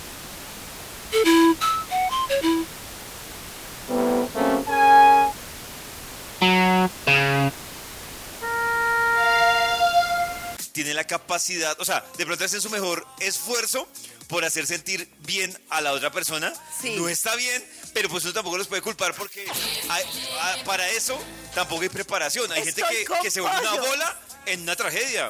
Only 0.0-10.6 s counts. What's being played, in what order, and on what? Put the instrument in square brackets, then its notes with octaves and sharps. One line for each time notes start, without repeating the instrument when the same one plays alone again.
[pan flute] A4
E4
E6
F#5
C6
C#5
E4
[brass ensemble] A2 C3 G3 B3
C#3 F#3 A3 A#3 C4 C#4
C#4 G#4 A#4 G#5
[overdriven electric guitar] F#3
C#3
[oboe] A#4
[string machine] F5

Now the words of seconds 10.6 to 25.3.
tiene la capacidad, o sea, de pronto hacen su mejor esfuerzo por hacer sentir bien a la otra persona. Sí. No está bien, pero pues uno tampoco los puede culpar porque hay- a- para eso tampoco hay preparación. Hay gente Estoy que, con que se vuelve una bola en una tragedia.